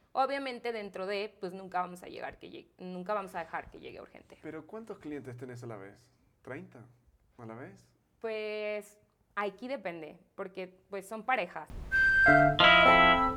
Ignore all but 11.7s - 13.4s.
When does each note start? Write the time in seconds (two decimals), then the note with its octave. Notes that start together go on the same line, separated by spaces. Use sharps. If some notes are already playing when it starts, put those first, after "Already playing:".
11.92 G6
12.26 D3 E5 F5
12.60 F3 E4 D#5 F6
12.85 C4 A4 B5 E6